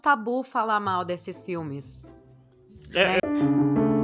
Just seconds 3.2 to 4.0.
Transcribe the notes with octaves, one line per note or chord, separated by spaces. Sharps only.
D4
C#3
C#3
A3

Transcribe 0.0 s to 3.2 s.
tabu falar mal desses filmes, É, né?